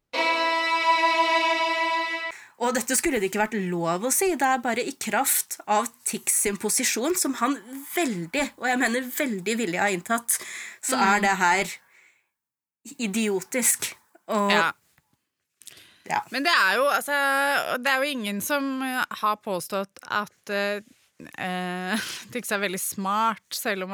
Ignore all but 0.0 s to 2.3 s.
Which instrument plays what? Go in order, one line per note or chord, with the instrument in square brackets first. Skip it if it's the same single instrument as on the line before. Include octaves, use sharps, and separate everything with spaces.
[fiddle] E4 B5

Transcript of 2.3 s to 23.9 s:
og dette skulle det ikke vært lov å si, det er bare i kraft av Tix sin posisjon, som han veldig, og jeg mener veldig villig har inntatt, så mm. er det her idiotisk. Og ja. ja. Men det er jo altså Det er jo ingen som har påstått at uh, Tix er veldig smart, selv om,